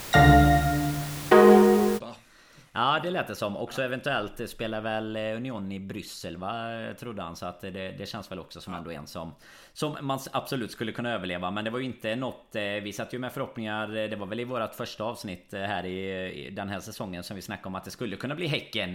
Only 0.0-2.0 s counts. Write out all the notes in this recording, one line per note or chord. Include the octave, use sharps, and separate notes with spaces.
C#2 D3 F5 A#6
G#3 F#4 A#4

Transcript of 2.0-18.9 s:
Va? Ja det lät det som. Också eventuellt spelar väl Union i Bryssel va? Trodde han. Så att det, det känns väl också som ändå en som... Som man absolut skulle kunna överleva. Men det var ju inte något... Eh, vi satt ju med förhoppningar. Det var väl i vårat första avsnitt eh, här i, i den här säsongen som vi snackade om att det skulle kunna bli Häcken.